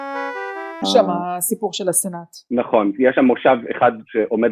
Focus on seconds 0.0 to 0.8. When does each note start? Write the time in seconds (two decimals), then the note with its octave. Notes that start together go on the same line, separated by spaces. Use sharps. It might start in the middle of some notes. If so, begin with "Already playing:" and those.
Already playing: C#4
0.15 B4
0.35 G4
0.55 E4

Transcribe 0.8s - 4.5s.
ה- שם הסיפור של הסנאט. נכון, יש שם מושב אחד שעומד